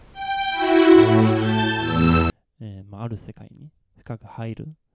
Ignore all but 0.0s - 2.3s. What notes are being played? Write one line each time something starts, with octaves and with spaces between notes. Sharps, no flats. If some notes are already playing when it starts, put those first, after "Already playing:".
G5
E4 F#4
A2
A5 G6
E2 E6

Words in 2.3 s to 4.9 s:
えーまあ、ある世界に深く入る